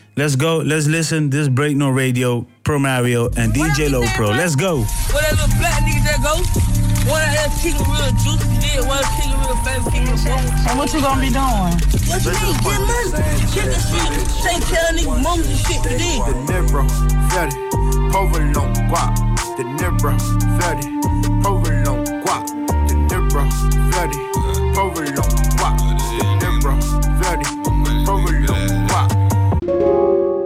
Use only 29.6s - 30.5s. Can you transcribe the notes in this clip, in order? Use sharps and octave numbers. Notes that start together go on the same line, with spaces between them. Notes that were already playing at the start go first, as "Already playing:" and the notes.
F4
C#5
F4
G#4
G4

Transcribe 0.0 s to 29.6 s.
Let's go, let's listen. This is Break No Radio, Pro Mario en DJ Low Pro. Let's go. Where that little black nigga that go? Of that king of real juice, yeah, one king of real famous king of bones. And what you gonna be doing? What you mean, get money? This shit, say tell niggas moms and shit you did. De Nibro, Ferry, Provolone, Guap. De Nibro, Ferry, Provolone, Guap. De Nibro, Ferry, Provolone, Guap. De Nibro, Ferry, Provolone, Guap.